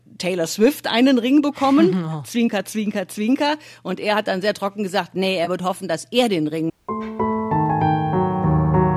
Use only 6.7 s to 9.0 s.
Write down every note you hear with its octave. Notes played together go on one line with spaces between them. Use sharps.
A3 C6
A3 B5
D#3 A5
G#5
D#3 G5
F#3
D#2
F#3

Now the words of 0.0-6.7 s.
Taylor Swift einen Ring bekommen? Zwinker, zwinker, zwinker. Und er hat dann sehr trocken gesagt, nee, er wird hoffen, dass er den Ring